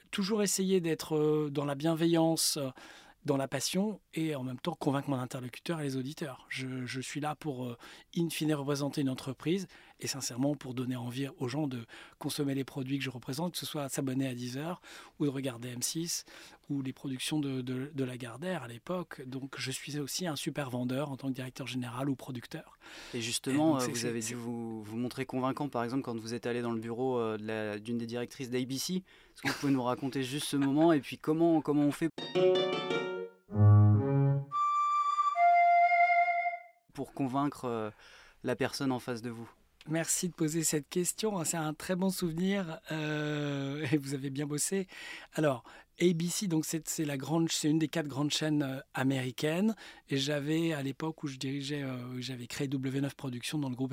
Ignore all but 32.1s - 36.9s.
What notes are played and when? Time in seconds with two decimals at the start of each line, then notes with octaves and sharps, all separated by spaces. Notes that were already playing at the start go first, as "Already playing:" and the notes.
32.18 A#5
32.35 F#3
32.55 D5
32.73 A4
32.90 A#4
33.50 G#2
33.97 C#3
34.52 D6
35.35 F5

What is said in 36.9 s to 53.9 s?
pour convaincre euh, la personne en face de vous Merci de poser cette question. C'est un très bon souvenir euh, et vous avez bien bossé. Alors, ABC, donc c'est la grande, c'est une des quatre grandes chaînes euh, américaines. Et j'avais à l'époque où je dirigeais, euh, j'avais créé W9 Productions dans le groupe